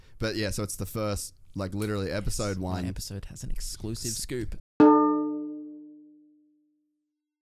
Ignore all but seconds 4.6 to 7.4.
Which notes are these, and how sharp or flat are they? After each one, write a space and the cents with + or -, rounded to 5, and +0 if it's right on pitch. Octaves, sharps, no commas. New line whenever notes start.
D4 +40 A4 +0